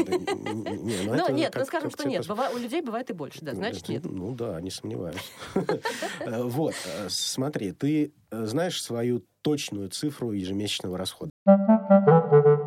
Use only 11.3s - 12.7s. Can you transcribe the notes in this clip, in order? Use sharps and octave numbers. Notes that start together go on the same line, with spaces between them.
G3
A3
G3
D3
E3
D3
D3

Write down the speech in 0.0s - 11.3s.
да? Да, не- не, ну, Ну, это нет, как- ну скажем, как что нет. Быва- У людей бывает и больше, да, значит, нет. Ну да, не сомневаюсь. Э, Вот, э, смотри, ты знаешь свою точную цифру ежемесячного расхода?